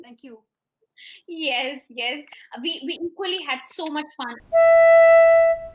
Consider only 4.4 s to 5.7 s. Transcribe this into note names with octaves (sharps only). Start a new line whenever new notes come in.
E5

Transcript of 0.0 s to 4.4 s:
Thank you. Yes, yes. Uh, we we equally had so much fun.